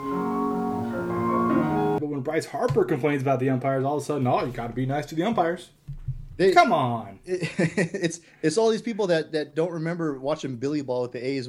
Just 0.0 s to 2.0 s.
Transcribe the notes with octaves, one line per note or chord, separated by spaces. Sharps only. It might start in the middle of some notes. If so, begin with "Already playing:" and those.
Already playing: C#3 C6
F#3 A#3
C#3 C#6
F#3 A#3
A#2
F3 A#3
A#2 C6
C6
F3 A#3 C#6
C6
D#3 D#5
F#5
G#3
G#5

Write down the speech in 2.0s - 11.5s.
But when Bryce Harper complains about the umpires, all of a sudden, oh, you got to be nice to the umpires. They- Come on. it, it's it's all these people that, that don't remember watching Billy Ball with the A's